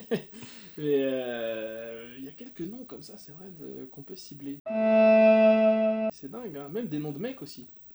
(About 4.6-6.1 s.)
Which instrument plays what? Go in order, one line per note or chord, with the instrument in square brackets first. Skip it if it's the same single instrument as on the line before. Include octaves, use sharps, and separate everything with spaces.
[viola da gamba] A3 [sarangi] E5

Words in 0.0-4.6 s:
mais euh, il y a quelques noms comme ça, c'est vrai, de- qu'on peut cibler.